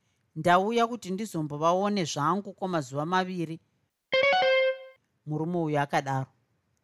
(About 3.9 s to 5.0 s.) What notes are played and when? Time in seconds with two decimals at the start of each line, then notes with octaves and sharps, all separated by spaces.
4.13 C5
4.23 C#5
4.33 F#5
4.42 C5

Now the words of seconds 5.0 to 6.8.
murume uyu akadaro.